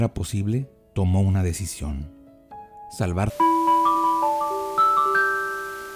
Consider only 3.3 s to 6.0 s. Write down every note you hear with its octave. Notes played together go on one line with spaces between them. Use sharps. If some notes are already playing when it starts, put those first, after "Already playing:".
Already playing: D5
E4 B5
D5 B5
D6
E4
B5
D5 A5
D6
G4
D5 E6
D6
G4
G6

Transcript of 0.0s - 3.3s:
era posible, tomó una decisión, salvar